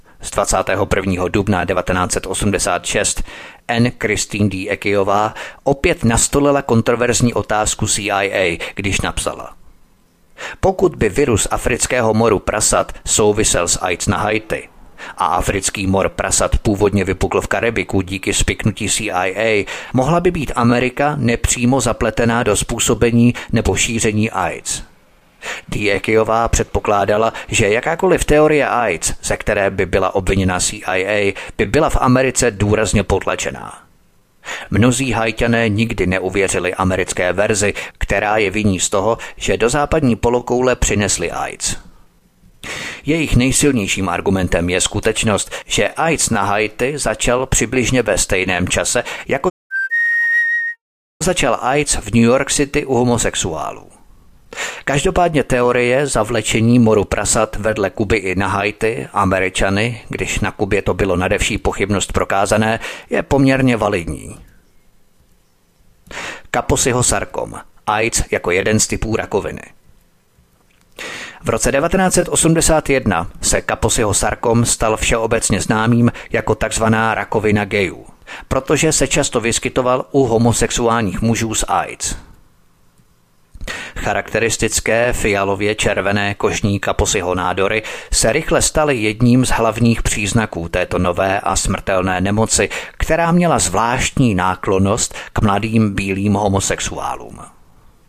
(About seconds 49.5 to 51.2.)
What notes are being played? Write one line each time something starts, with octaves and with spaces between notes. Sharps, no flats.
G6
A#6